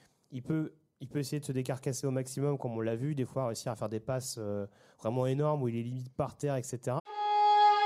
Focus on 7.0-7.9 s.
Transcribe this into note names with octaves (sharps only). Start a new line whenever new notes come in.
G#4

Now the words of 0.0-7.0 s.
il peut, il peut essayer de se décarcasser au maximum, comme on l'a vu, des fois réussir à faire des passes euh, vraiment énormes où il est limite par terre, etc.